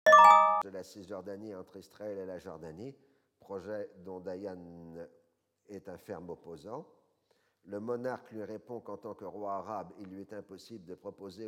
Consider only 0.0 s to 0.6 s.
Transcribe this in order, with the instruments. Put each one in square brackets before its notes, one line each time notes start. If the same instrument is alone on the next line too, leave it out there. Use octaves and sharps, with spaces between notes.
[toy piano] D#5
D6
A#5
G#5
D#6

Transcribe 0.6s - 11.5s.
de la Cisjordanie entre Israël et la Jordanie, projet dont Dayan est un ferme opposant. Le monarque lui répond qu'en tant que roi arabe, il lui est impossible de proposer